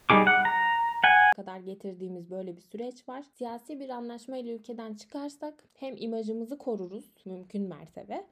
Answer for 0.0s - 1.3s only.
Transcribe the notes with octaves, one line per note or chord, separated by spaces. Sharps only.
G3 C#4 D#4 G#4 D6
F#5
A#5
F#5 G#5